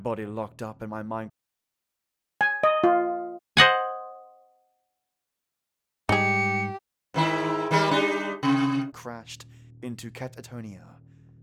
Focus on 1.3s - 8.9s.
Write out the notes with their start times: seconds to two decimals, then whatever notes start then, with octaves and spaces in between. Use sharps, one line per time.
2.41 G#5
2.63 D#5
2.84 F4
3.57 C5 D#5 F#5 G#5
6.09 G#2 G3 D#4 G4 G#4 C#7
7.14 G#2 D#3 E4
7.71 D#3 G3 G#3
7.91 G3 D4 D#4
8.43 C3